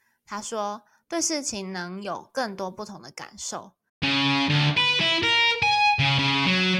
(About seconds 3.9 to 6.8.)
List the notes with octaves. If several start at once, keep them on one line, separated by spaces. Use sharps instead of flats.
C#3
D2
B4
E4
A#4
G#5
C#3
C#3
F#3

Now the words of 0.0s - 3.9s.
他说对事情能有更多不同的感受，